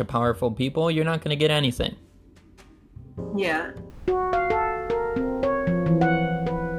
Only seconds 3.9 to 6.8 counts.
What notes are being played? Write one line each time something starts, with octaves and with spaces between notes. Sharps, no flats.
F#4
F5
A4
A#4
C4
C#5
F3
E3
F#5
B4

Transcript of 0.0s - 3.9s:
of powerful people, you're not gonna get anything. Yeah.